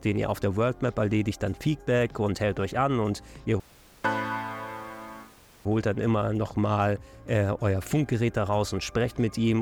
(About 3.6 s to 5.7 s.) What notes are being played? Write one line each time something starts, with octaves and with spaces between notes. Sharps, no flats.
A2 C#4 C5 A5 B5 F#6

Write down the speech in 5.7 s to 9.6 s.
holt dann immer nochmal äh, euer Funkgerät daraus und sprecht mit ihm.